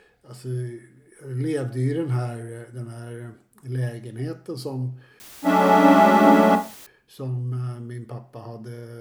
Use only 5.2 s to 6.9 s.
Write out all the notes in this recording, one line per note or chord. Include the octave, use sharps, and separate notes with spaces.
F#3 G#3 A3 C#4 D4 E5